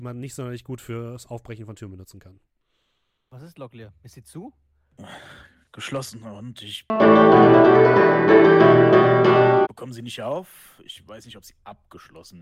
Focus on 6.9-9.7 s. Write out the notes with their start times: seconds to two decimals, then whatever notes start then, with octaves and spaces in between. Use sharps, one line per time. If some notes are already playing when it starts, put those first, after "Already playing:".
Already playing: A3
7.00 A2 E3 G3 D4
7.15 G4
7.32 B2 G3 B3
7.42 D4
7.54 E4
7.64 B2 G3 G4
7.75 A4
7.85 B4
7.96 G2 E3 G3 B4
8.28 G2 E3 G3 A4
8.44 G4
8.60 B2 G3 E4
8.93 B2 G3
9.24 B2 G3 D4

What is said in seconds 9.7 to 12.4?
bekomme sie nicht auf. Ich weiß nicht, ob sie abgeschlossen